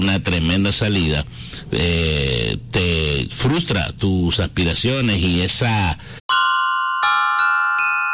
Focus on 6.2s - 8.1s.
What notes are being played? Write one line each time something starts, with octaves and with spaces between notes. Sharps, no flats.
C6 D6 F6 F#6 F7 F#7
G#5 D6 E6 F6 A6
F6 F#6 E7
D#7 E7